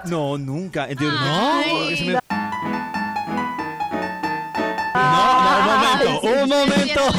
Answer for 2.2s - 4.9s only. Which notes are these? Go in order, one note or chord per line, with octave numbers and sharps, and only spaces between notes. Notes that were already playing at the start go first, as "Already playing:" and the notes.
G#2 A5
B5
E3 G#3 B3
A5
G#2 A5
G#5
E3 G#3 B3
B5
D#3 A5
G#5
F#3 A3 D#4
A5
D#3 A5
F#3 A3 D#4 A5
A5